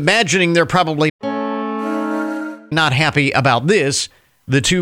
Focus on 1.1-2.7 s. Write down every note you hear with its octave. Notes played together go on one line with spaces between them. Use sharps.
A3 C#4 C#5 A5
D#4 C#5 E5 F6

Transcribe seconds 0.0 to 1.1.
imagining they're probably